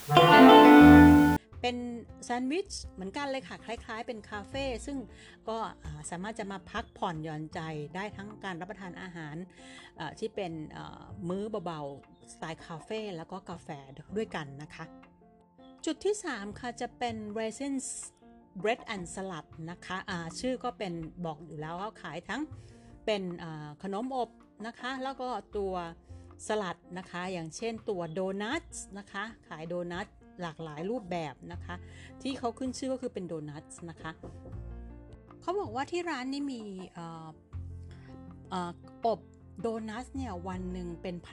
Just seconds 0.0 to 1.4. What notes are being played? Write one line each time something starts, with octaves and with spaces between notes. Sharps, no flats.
D3
E3 F4
D4
A3
C4
D4 A4
B3
E2